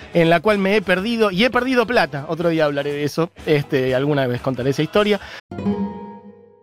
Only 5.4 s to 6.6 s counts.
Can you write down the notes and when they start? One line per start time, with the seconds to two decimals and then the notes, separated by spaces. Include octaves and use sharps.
5.51 F4
5.58 B4
5.65 G#3
5.72 A#4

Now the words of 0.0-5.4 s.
en la cual me he perdido, y he perdido plata, otro día hablaré de eso, este, alguna vez contaré esa historia.